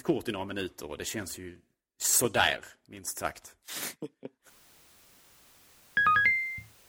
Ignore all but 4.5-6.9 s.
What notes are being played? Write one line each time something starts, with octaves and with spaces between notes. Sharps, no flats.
G#6
D#6
G#6
C7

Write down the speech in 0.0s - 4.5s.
kort i några minuter och det känns ju sådär, minst sagt.